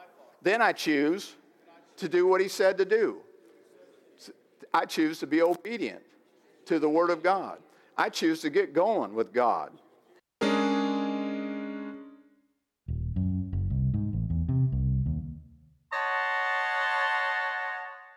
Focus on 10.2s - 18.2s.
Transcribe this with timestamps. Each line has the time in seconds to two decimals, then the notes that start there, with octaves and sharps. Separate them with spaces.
10.41 G#3 C#4 D4 G#4 A#4
12.88 D#1
13.16 F#2
13.53 F#1
13.70 C2
13.94 G#2
14.13 A1
14.30 E2
14.49 C3
14.72 C2
15.06 D#2
15.93 C#5 D#5 F#5 A5 C6